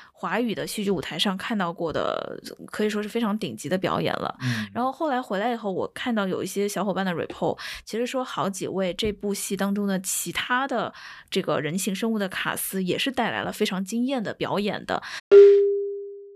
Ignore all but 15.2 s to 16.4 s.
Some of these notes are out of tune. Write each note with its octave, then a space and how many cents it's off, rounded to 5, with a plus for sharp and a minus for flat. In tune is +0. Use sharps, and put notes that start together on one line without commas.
G4 +40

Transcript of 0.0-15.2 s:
华语的戏剧舞台上看到过的，可以说是非常顶级的表演了。嗯然后后来回来以后，我看到有一些小伙伴的 report，其实说好几位这部戏当中的其他的 这个人形生物的卡斯也是带来了非常惊艳的表演的。